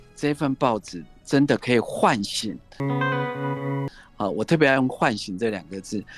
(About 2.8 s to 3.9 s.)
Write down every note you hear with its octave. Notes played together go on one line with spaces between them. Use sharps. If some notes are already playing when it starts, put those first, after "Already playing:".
Already playing: C#3
B3
C5
B3 B4
C#3
C#3